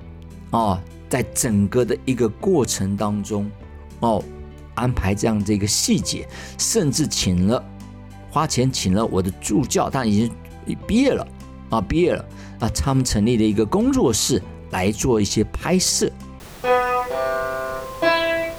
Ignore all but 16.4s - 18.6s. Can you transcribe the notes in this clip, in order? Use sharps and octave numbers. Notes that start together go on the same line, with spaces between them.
B3
C3
E4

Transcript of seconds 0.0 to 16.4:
哦，在整个的一个过程当中，哦，安排这样的一个细节，甚至请了花钱请了我的助教，但已经毕业了啊，毕业了啊，他们成立了一个工作室。来做一些拍摄